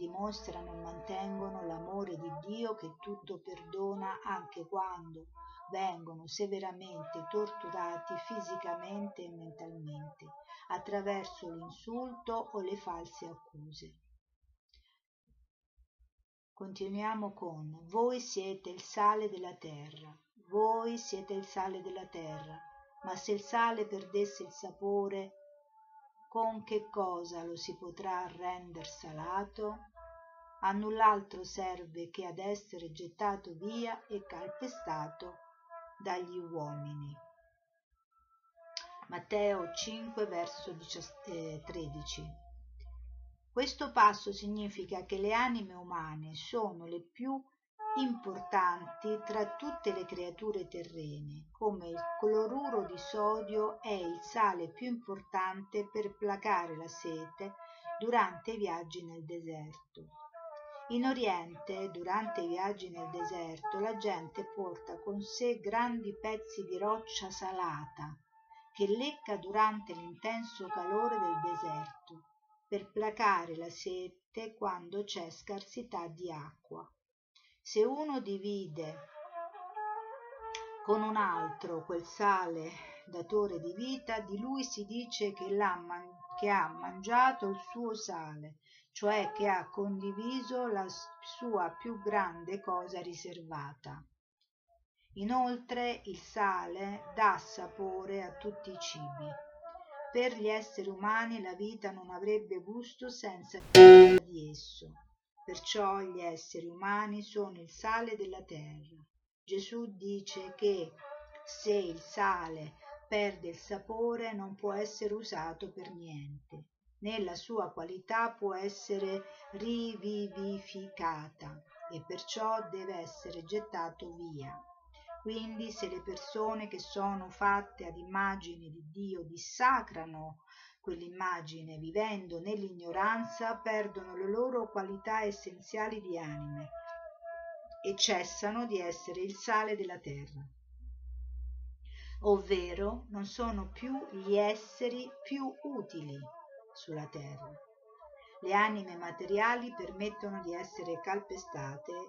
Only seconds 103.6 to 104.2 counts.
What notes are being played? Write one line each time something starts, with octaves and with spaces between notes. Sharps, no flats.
F#3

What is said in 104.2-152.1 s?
di esso. Perciò gli esseri umani sono il sale della terra. Gesù dice che se il sale perde il sapore non può essere usato per niente, né la sua qualità può essere rivivificata e perciò deve essere gettato via. Quindi se le persone che sono fatte ad immagine di Dio dissacrano quell'immagine vivendo nell'ignoranza perdono le loro qualità essenziali di anime e cessano di essere il sale della terra ovvero non sono più gli esseri più utili sulla terra. Le anime materiali permettono di essere calpestate